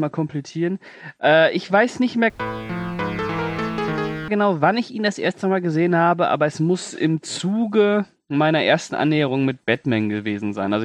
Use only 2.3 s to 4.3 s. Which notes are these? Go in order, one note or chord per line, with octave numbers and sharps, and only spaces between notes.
A2 B4
F3
G#2 B4
A4
E3
A#4
A3 A4
G#4
D#3
G#4